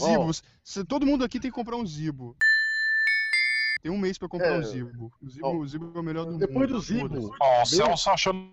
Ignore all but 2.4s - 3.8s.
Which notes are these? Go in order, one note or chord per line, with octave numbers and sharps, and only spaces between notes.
A6
C#7
C7